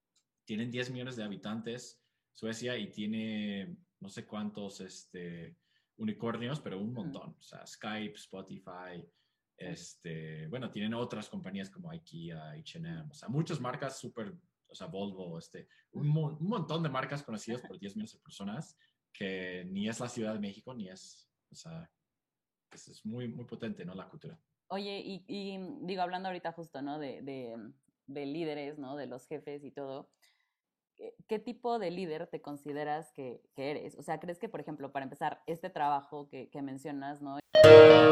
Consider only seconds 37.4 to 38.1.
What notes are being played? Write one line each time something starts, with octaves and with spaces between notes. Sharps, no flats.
D#5
D#3 A#4 D5
D5